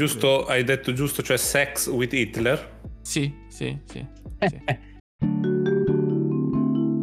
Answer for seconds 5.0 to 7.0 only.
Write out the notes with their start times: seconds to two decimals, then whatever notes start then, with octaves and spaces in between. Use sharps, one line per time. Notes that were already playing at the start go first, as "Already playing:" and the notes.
5.22 D3 F#3 A3 D4
5.44 F#4
5.66 G4
5.87 D3 F#3 A3 D4 F#4
6.10 E4
6.32 C4
6.53 D3 A3 C4 D4
6.75 E4